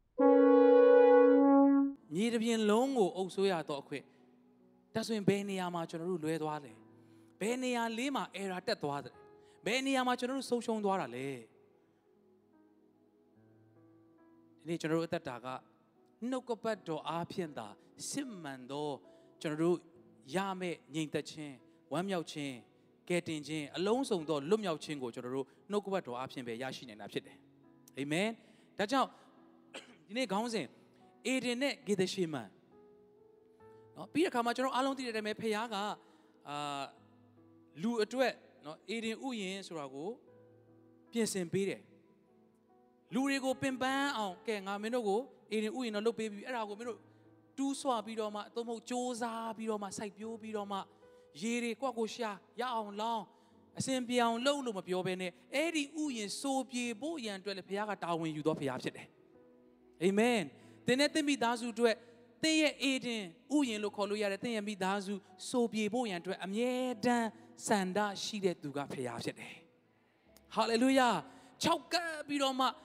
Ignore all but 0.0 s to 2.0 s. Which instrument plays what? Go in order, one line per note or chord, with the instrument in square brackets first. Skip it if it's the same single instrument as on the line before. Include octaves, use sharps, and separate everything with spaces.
[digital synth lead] C#4 [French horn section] A#4 B4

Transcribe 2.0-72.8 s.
မြေတစ်ပြင်လုံးကိုအုပ်ဆိုးရတော့အခွင့်ဒါဆိုရင်ဘယ်နေရာမှာကျွန်တော်တို့လွဲသွားလဲ ဘယ်နေရာလေးမှာ error တက်သွားတယ် ဘယ်နေရာမှာကျွန်တော်တို့ဆုံးရှုံးသွားတာလဲဒီနေ့ကျွန်တော်တို့အသက်တာကနှုတ်ကပတ်တော်အားဖြင့်သာစစ်မှန်သောကျွန်တော်တို့ရမယ့်ငြိမ်သက်ခြင်းဝမ်းမြောက်ခြင်းကယ်တင်ခြင်းအလုံးစုံသောလွတ်မြောက်ခြင်းကိုကျွန်တော်တို့နှုတ်ကပတ်တော်အားဖြင့်ပဲရရှိနိုင်တာဖြစ်တယ်အာမင်ဒါကြောင့်ဒီနေ့ခေါင်းစဉ်အေဒင်နဲ့ဂေဒရှေမန်နော်ပြီးတဲ့အခါမှာကျွန်တော်အားလုံးသိတဲ့အတိုင်းပဲဖခင်ကအာလူအတွက်နော်အေဒင်ဥယျင်ဆိုတာကိုပြင်ဆင်ပေးတယ်လူတွေကိုပင်ပန်းအောင်ကဲငါမင်းတို့ကိုအေဒင်ဥယျင်တော့လုပ်ပေးပြီအဲ့ဒါကိုမင်းတို့ တူးဆွပြီးတော့မှအသုံးမဟုတ်စ조사 ပြီးတော့မှစိုက်ပျိုးပြီးတော့မှရေတွေကွက်ကိုရှာရအောင်လောင်းအစဉ်ပြောင်လုပ်လို့မပြောဘဲနဲ့အဲ့ဒီဥယျင်စိုးပြေဖို့ရန်အတွက်လည်းဘုရားကတာဝန်ယူတော်ဘုရားဖြစ်တယ်အာမင်သင်နဲ့သင်မိသားစုအတွက်သင်ရဲ့အေဒင်ဥယျင်လို့ခေါ်လို့ရတယ်သင်ရဲ့မိသားစုစိုးပြေဖို့ရန်အတွက်အမြဲတမ်းစန္ဒရှိတဲ့သူကဖခင်ဖြစ်တယ်။ဟာလေလုယာ 6ကပ်ပြီးတော့မှ